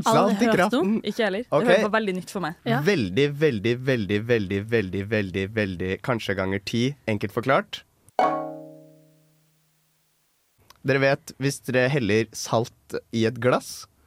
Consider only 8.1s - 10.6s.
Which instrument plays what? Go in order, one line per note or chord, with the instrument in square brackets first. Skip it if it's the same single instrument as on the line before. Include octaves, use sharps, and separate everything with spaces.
[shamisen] D#3 C#4 F#5